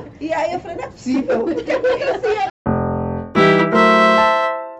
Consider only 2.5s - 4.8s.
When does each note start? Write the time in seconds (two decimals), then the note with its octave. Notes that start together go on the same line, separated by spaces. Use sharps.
2.66 F1
3.35 E3 G3 D#4 E4 G4
3.72 F#3 A3 A#4 C5 E5
4.18 A5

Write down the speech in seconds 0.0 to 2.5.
E aí eu falei, não é possível. O que acontecia?